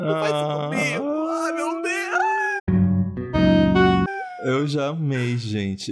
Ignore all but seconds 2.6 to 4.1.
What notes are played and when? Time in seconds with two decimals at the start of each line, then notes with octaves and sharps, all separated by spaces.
2.68 F#1 G2 F#3
3.17 B2
3.34 C#2 F#2 A#2 D#4
3.75 F#4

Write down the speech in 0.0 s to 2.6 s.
Não faz isso Ah. comigo. Ai, meu Deus.